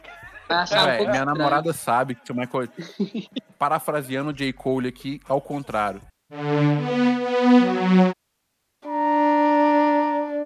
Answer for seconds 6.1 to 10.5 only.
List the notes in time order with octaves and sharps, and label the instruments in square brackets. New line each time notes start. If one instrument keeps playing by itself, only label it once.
[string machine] D3
B3
B3
F#3
[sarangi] D4 [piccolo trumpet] A#5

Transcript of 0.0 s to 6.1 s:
É, um minha namorada sabe que o Michael. Parafraseando o J. Cole aqui, ao contrário.